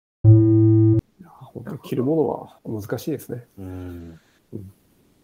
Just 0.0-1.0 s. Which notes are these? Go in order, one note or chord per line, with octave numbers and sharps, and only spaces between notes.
A2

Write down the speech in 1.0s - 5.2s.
本当に着るものは難しいですね。うん